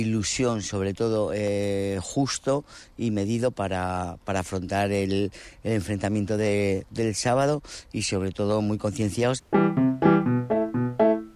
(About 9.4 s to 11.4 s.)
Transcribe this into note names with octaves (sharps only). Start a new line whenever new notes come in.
E3 G3
C3
E3 G3
B2
A3 E4
B2
A3 E4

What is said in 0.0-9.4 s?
ilusión, sobre todo eh, justo y medido para, para afrontar el, el enfrentamiento de, del sábado y sobre todo muy concienciados